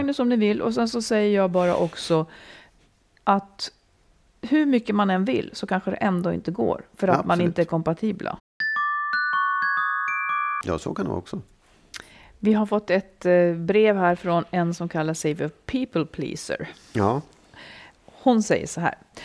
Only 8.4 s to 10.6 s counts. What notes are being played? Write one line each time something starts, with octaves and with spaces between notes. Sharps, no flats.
A6
D6
F#6
C#6
G#6
D#6
D7
D6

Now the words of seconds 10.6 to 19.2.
Ja, så kan det vara också. Vi har fått ett eh, brev här från en som kallar sig för people pleaser. Ja, hon säger så här.